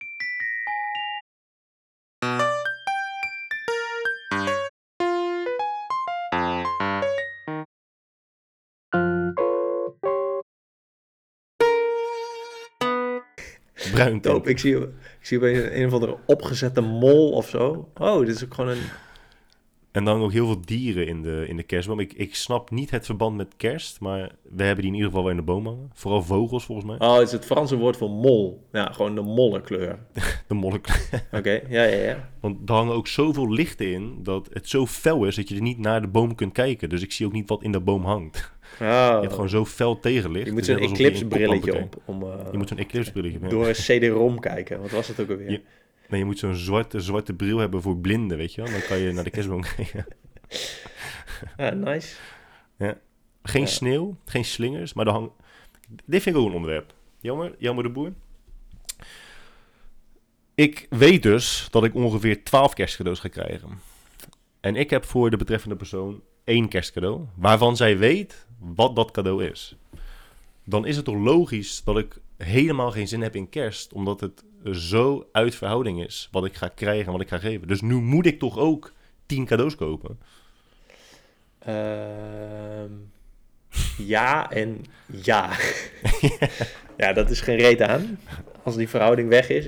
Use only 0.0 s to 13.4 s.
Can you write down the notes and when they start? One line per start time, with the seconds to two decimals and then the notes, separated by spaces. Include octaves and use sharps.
0.01 D7
0.20 B6
0.40 A#6
0.67 G#5
0.95 F7
2.22 B2
2.39 D5
2.65 G6
2.87 G5
3.23 D7
3.51 A6
3.68 A#4
4.05 G6
4.31 G2
4.47 C#5
5.00 F4
5.46 B4
5.59 G#5
5.90 C6
6.08 F5
6.32 F2
6.65 C6
6.80 G2
7.02 C#5
7.18 A#6
7.47 D#3
8.93 F#2 F3 F4 F6 F#6
9.37 F4 A4 B4 C#5 C6
10.03 G4 C#5 C6
11.60 A#4
12.81 B3